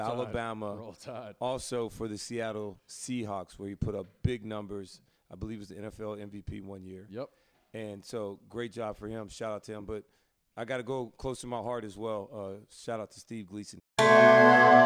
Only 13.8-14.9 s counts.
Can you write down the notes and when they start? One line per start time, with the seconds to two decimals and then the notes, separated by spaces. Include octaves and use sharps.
13.99 B2 A3 D5 F#5 A5 C6 G#6
14.39 B3 A4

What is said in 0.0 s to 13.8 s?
Alabama. Roll Tide. Also for the Seattle Seahawks, where he put up big numbers. I believe he was the NFL MVP one year. Yep. And so great job for him. Shout out to him. But I got to go close to my heart as well. Uh, shout out to Steve Gleason.